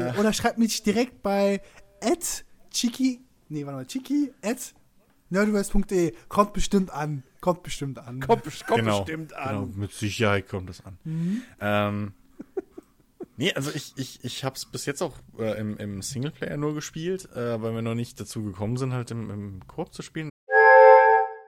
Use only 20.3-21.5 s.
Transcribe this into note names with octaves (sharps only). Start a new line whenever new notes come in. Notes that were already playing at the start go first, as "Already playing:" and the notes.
A4 C5 G5 G#6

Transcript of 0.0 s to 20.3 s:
Oder schreibt mich direkt bei at chiki, nee, warte mal, chiki at nerdverse.de. Kommt bestimmt an. Kommt bestimmt an. Kommt, kommt genau. bestimmt an. Genau, mit Sicherheit kommt es an. Ähm, nee, also ich, ich, ich habe es bis jetzt auch äh, im, im Singleplayer nur gespielt, äh, weil wir noch nicht dazu gekommen sind, halt im, im Koop zu spielen.